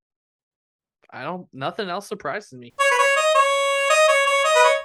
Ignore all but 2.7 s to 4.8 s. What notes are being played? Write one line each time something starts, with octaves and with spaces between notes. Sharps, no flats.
C#5
B4
C#5
D#5
C#5
D#5
C#5
C#5
D#5
B4
C#5